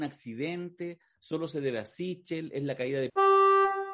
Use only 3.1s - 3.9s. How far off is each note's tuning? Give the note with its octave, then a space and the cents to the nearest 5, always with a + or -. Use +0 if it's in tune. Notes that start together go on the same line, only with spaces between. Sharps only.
G4 -5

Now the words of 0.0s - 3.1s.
accidente, solo se debe a Sichel, es la caída de